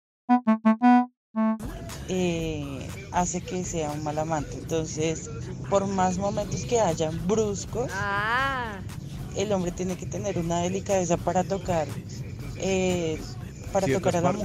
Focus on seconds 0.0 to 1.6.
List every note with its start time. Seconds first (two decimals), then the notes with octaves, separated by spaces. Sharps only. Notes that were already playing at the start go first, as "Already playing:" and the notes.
0.30 B3
0.47 A3
0.66 A3
0.83 B3
1.36 A3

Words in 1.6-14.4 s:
eh, hace que sea un mal amante. Entonces, por más momentos que hayan bruscos, el hombre tiene que tener una delicadeza para tocar, eh, para tocar a la partes.